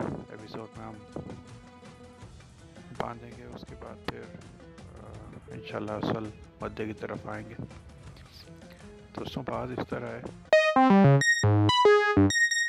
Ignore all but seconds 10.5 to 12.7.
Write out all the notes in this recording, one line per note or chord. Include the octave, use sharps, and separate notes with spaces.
D#5
C4
G3
C#3
A#6
G#2
B5
G#4
G2
A#6
A#6